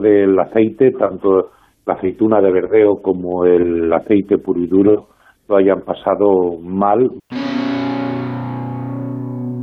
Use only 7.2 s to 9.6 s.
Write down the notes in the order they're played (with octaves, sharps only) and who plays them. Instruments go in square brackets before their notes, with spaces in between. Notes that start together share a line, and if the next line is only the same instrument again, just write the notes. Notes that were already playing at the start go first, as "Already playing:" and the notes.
[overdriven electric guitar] B2 C#4